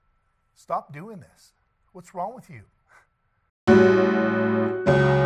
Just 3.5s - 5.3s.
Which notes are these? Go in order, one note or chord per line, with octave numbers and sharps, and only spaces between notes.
A1 A2 G3 F#4
C#2 C#3 F#3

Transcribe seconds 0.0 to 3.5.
Stop doing this. What's wrong with you?